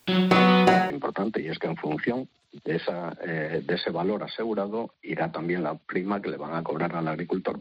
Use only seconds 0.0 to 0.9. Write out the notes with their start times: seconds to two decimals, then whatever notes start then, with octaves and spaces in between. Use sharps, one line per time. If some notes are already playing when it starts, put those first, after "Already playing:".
0.08 F#3
0.31 F#3 B3
0.67 F#3